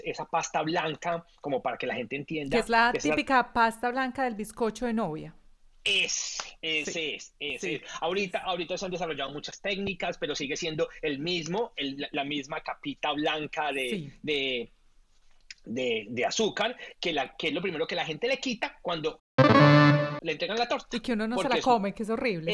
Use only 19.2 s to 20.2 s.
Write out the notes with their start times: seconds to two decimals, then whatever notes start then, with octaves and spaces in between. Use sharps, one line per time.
19.38 C3
19.44 D4
19.49 A2
19.54 C#4
19.60 D3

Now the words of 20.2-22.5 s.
le entregan la torta. Y que uno no se la come, que es horrible.